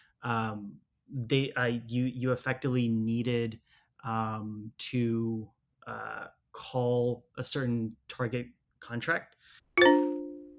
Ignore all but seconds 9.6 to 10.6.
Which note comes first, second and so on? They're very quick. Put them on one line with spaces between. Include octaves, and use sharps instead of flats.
F4 C5 D4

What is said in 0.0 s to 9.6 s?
um, they uh, you you effectively needed um, to uh, call a certain target contract,